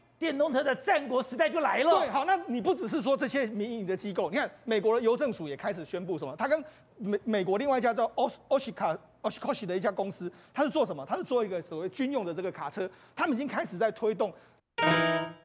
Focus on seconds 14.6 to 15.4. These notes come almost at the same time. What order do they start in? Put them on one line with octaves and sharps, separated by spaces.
A#4 D#4 E3 E4